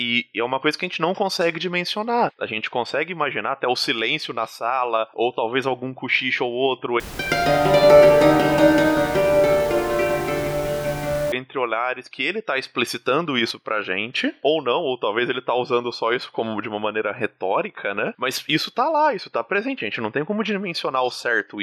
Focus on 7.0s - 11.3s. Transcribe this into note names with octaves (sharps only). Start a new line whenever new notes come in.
G5
F5
D3 D#5
G3
D5
D4
A4
A#3 G4
D3 D#4
G3 D#4
D4 D#4
A#3 D#4
D3 D4
G3 G4
D4
A4
A#3
D3 F4
A3
G4
D3
D4 A4
D3
A3
D3
D4